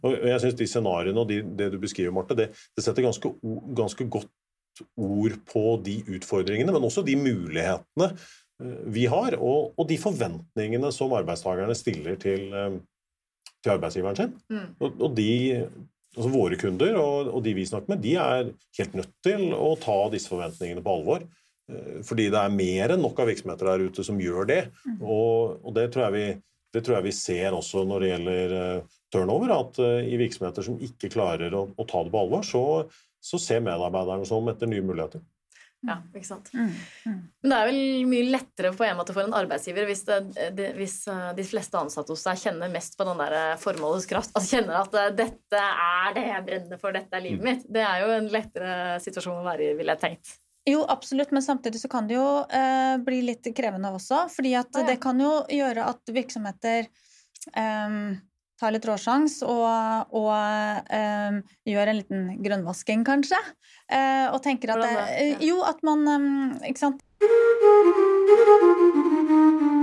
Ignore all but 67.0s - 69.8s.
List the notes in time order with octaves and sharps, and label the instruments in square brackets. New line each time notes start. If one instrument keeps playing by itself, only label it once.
[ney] G#4
A#4
G#4
F4
G4
G#4
A#4
G#4
F4
F4
D4
F4
D#4
D#4
D4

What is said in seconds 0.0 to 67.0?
Og jeg synes De scenarioene og de, det du beskriver, Marte, det, det setter ganske, ganske, godt ord på de utfordringene, men også de mulighetene eh, vi har, og, og de forventningene som arbeidstakerne stiller til, eh, til arbeidsgiveren sin. Mm. Og, og, de, altså Våre kunder og, og de vi snakker med, de er helt nødt til å ta disse forventningene på alvor. Eh, fordi det er mer enn nok av virksomheter der ute som gjør det. Mm. Og, og det, tror vi, det, tror jeg vi, ser også når det gjelder uh, turnover, at uh, i virksomheter som ikke klarer å, å ta det på alvor, så, så ser medarbeiderne som etter nye muligheter. Ja, ikke sant. Mm, mm. Men det er vel mye lettere på en måte for en arbeidsgiver hvis, det, de, hvis de fleste ansatte hos deg kjenner mest på den der formålets kraft. Altså kjenner at 'dette er det jeg brenner for, dette er livet mm. mitt'. Det er jo en lettere situasjon å være i, ville jeg tenkt. Jo, absolutt, men samtidig så kan det jo eh, bli litt krevende også. fordi at ah, ja. det kan jo gjøre at virksomheter eh, tar litt råsjans og, og um, gjør en liten grønnvasking, kanskje. Uh, og tenker at det, uh, Jo, at man um, ikke sant?